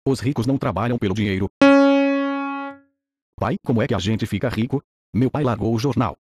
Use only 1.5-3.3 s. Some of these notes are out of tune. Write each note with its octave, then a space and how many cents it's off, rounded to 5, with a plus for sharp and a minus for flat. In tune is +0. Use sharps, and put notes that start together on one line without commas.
C#4 +0